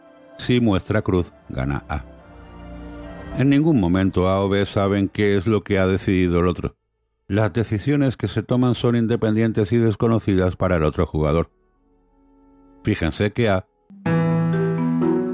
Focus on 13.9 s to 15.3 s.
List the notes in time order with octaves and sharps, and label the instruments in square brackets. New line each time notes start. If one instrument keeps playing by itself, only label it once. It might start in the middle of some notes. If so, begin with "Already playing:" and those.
Already playing: [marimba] G3
[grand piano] E3 [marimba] B3
[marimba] A2
G4
B3
[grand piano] F#3 [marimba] E4